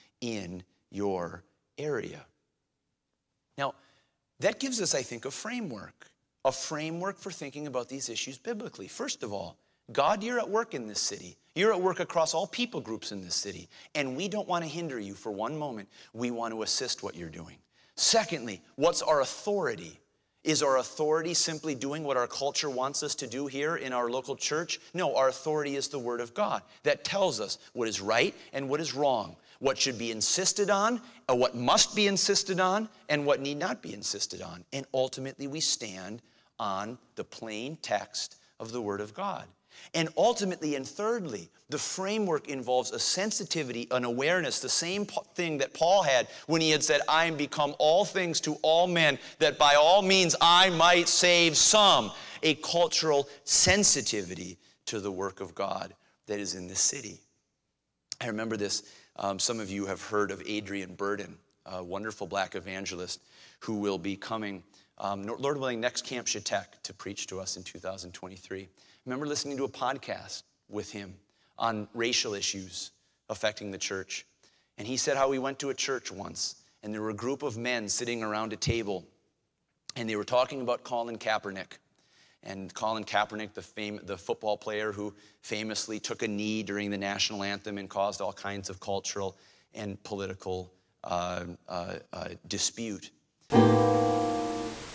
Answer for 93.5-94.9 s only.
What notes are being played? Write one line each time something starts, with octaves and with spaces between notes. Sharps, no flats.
A2 A#3 B3 D#4 F4 G4